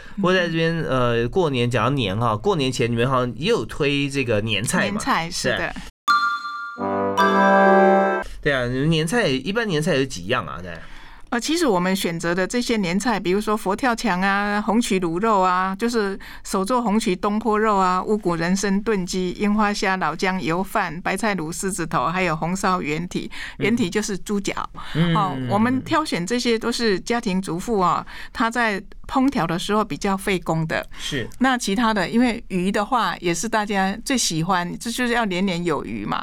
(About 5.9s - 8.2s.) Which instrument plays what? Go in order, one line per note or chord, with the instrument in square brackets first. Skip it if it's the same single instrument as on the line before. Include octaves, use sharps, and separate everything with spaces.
[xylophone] D6 F6
[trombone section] G2 B3
[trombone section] G3 [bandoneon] E4 A4 C5 [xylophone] B5 D6 G6
[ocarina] F#4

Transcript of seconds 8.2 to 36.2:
对啊，你们年菜一般年菜有几样啊？对。呃，其实我们选择的这些年菜，比如说佛跳墙啊、红曲卤肉啊，就是手做红曲东坡肉啊、乌骨人参炖鸡、樱花虾、老姜油饭、白菜卤狮子头，还有红烧圆体，圆体就是猪脚。哦，我们挑选这些都是家庭主妇啊，她在。烹调的时候比较费工的，是那其他的，因为鱼的话也是大家最喜欢，这就是要年年有余嘛。